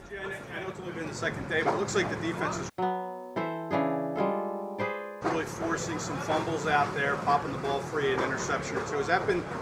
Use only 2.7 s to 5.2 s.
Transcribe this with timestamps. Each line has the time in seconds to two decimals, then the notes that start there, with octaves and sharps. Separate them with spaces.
2.78 F#3 B3
3.36 E3 A4 C5 E5
3.71 C#3 E3 D4 G#4
4.16 G3 G#3 F4 A4
4.79 G#4 B4 C5 D5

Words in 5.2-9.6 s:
really forcing some fumbles out there, popping the ball free and interception or two. Has that been